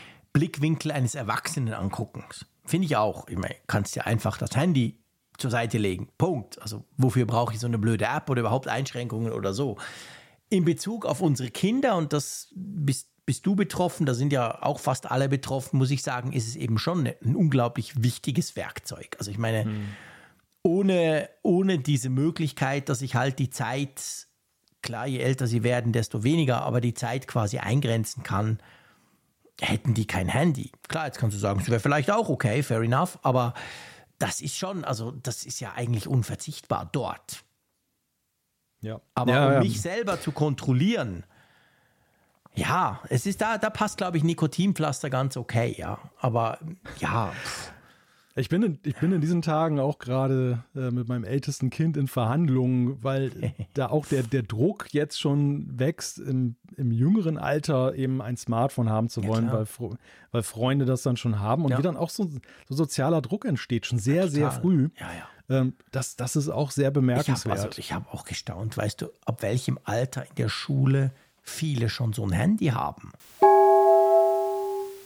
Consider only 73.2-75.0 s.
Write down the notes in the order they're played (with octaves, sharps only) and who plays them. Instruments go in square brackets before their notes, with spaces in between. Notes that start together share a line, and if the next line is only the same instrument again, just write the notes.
[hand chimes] G4 G#5 [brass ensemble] E5